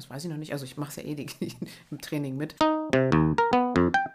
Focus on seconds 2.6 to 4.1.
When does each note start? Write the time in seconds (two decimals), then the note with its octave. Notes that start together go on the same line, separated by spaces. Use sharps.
2.61 D#4
2.93 C3
3.12 D#2
3.38 A#4
3.53 B3
3.76 F2
3.94 G5